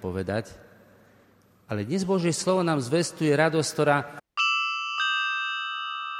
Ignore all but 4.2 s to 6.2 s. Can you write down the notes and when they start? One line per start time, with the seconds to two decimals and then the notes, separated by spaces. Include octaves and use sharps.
4.37 D6 E6 E7 F#7
4.98 D#6 G6 F#7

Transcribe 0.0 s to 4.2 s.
povedať. Ale dnes Božie slovo nám zvestuje radosť, ktorá